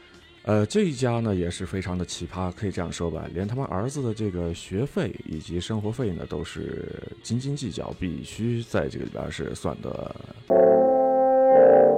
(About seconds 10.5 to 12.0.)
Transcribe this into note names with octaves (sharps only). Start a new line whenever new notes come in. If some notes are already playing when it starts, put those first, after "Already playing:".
Already playing: A2 F#3 A3 C4
D3 G3 A#3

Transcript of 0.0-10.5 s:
呃，这一家呢也是非常的奇葩，可以这样说吧，连他们儿子的这个学费以及生活费呢，都是斤斤计较，必须在这个里边是算得